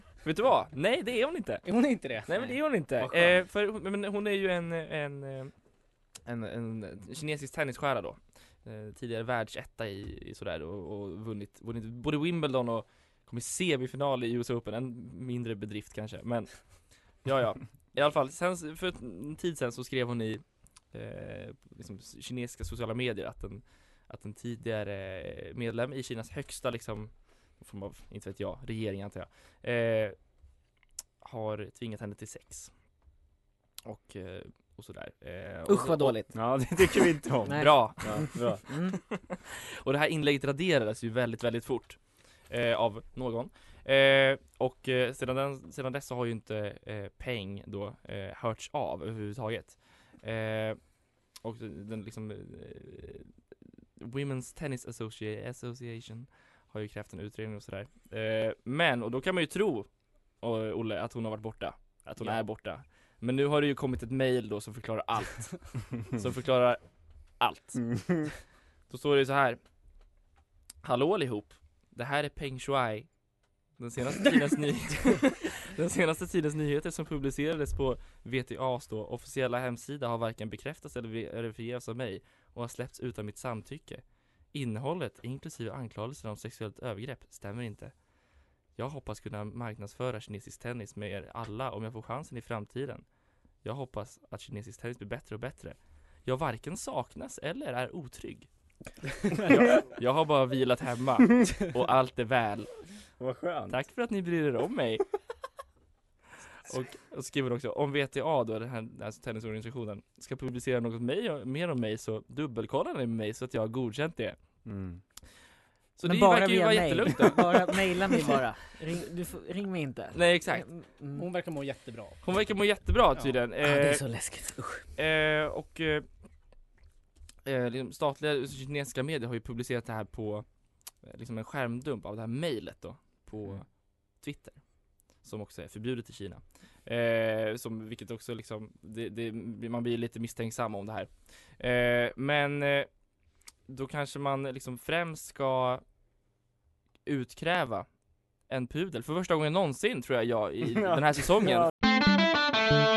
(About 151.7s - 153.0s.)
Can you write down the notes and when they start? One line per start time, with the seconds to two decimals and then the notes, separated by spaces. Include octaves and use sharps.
151.83 A3 C4
152.01 D4
152.07 G3
152.18 E4
152.35 D4
152.54 A3
152.70 D3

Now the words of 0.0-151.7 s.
vet du vad? Nej det är hon inte. Är hon inte det? Nej men det är hon inte. Eh, för hon- men hon är ju en, en, eh, en, en kinesisk tennisstjärna då. Eh, tidigare världsetta i, i sådär och, och vunnit, vunnit både Wimbledon och kommit semifinal i US Open. En mindre bedrift kanske, men ja ja. I alla fall, sen, för en tid sen så skrev hon i eh, liksom, kinesiska sociala medier att en, att en tidigare medlem i Kinas högsta liksom, form av, inte vet jag, regering antar jag, eh, har tvingat henne till sex. Och, eh, och sådär. Eh, och, Usch, vad dåligt. Ja det tycker vi inte om. Bra! Ja, bra. Mm. och det här inlägget raderades ju väldigt, väldigt fort eh, av någon. Eh, och eh, sedan, den, sedan dess så har ju inte eh, Peng då eh, hörts av överhuvudtaget. Eh, och den liksom eh, Women's Tennis Associa- Association har ju krävt en utredning och sådär. Eh, men, och då kan man ju tro, och, Olle, att hon har varit borta. Att hon Ja. är borta. Men nu har det ju kommit ett mail då som förklarar allt. som förklarar allt. Då står det ju så här. Hallå allihop. Det här är Peng Shuai. Den senaste tidens ny Den senaste tidens nyheter som publicerades på VTAs då officiella hemsida har varken bekräftats eller verifierats av mig och har släppts utan mitt samtycke. Innehållet, inklusive anklagelser om sexuellt övergrepp, stämmer inte. Jag hoppas kunna marknadsföra kinesisk tennis med er alla om jag får chansen i framtiden. Jag hoppas att kinesisk tennis blir bättre och bättre. Jag varken saknas eller är otrygg. jag, jag har bara vilat hemma och allt är väl. Vad skönt. Tack för att ni bryr er om mig. Och, och skriver också, om VTA då, den här alltså tennisorganisationen, ska publicera något mig, mer om mig så dubbelkollar ni med mig så att jag har godkänt det. Mm. Så Men det bara verkar ju via vara mail. jättelugnt då. Bara mejla mig bara. Ring, du får, ring mig inte. Nej exakt. Mm. Hon verkar må jättebra. Hon verkar må jättebra tydligen. Ja, det är Eh, så läskigt. Usch. Eh, och eh, eh, liksom statliga kinesiska medier har ju publicerat det här på eh, liksom en skärmdump av det här mejlet då på Twitter som också är förbjudet i Kina. Eh, som, vilket också liksom, det, det, man blir lite misstänksam om det här. Eh, men eh, då kanske man liksom främst ska utkräva en pudel. För första gången någonsin tror jag jag i Ja. den här säsongen Ja.